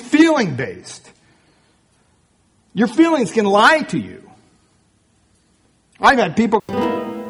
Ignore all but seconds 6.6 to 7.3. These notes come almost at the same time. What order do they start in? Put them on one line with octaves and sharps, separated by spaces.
G3 B3 A#3 E4 D#4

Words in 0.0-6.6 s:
feeling based. Your feelings can lie to you. I've had people